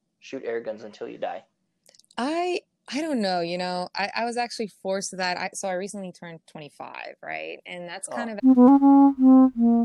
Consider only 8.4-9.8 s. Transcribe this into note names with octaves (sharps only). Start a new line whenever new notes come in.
C4
B3
C#4
C#4
C4
A#3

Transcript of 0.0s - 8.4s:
shoot air guns until you die? I I don't know, you know, I, I was actually forced to that. I so I recently turned 25, right? And that's kind Oh. of